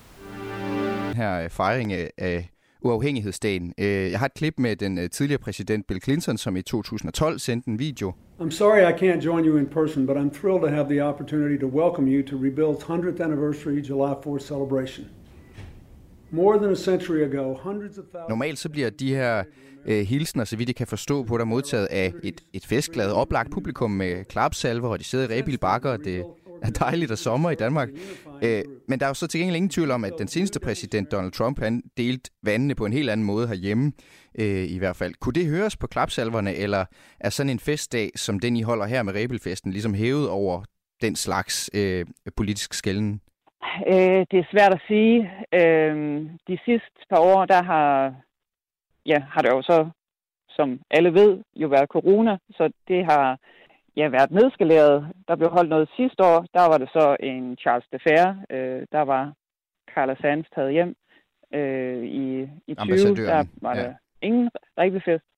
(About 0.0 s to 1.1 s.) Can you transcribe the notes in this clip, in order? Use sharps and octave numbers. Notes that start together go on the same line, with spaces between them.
A2 G3 D4 G4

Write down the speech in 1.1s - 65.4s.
her fejring af, af uafhængighedsdagen. Jeg har et klip med den tidligere præsident Bill Clinton, som i 2012 sendte en video. I'm sorry I can't join you in person, but I'm thrilled to have the opportunity to welcome you to Rebuild's 100th anniversary July 4th celebration. Normalt så bliver de her øh, hilsner, så vidt jeg kan forstå på, der modtaget af et, et festglad oplagt publikum med klapsalver, og de sidder i rebilbakker, og det er dejligt og sommer i Danmark. Øh, men der er jo så til gengæld ingen tvivl om, at den seneste præsident, Donald Trump, han delte vandene på en helt anden måde herhjemme, øh, i hvert fald. Kunne det høres på klapsalverne, eller er sådan en festdag, som den I holder her med Rebelfesten, ligesom hævet over den slags øh, politisk skælden? Øh, det er svært at sige. Øh, de sidste par år, der har, ja, har der jo så, som alle ved, jo været corona, så det har ja, været nedskaleret. Der blev holdt noget sidste år, der var det så en Charles de Fer, øh, der var Carla Sands taget hjem øh, i, i 20, der var ja. der ingen rigtig fest.